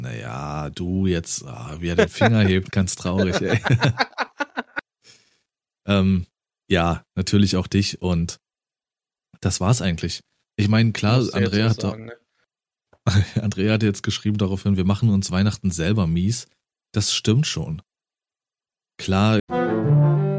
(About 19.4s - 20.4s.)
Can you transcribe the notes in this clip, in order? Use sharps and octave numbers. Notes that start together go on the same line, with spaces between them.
F3 B3
A2
A2 D3
F3
G3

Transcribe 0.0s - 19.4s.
naja, du jetzt, ah, wie er den Finger hebt, ganz traurig, ey. ähm, ja, natürlich auch dich und das war's eigentlich. Ich meine, klar, Andrea hat, sagen, ne? Andrea hat jetzt geschrieben daraufhin, wir machen uns Weihnachten selber mies. Das stimmt schon. Klar,